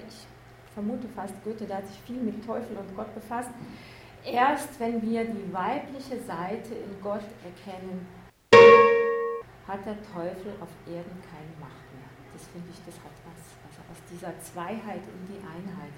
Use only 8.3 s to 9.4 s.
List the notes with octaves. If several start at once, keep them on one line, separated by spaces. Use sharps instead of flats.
A#4 C#5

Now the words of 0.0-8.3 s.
Ich vermute fast Goethe, der hat sich viel mit Teufel und Gott befasst. Erst wenn wir die weibliche Seite in Gott erkennen,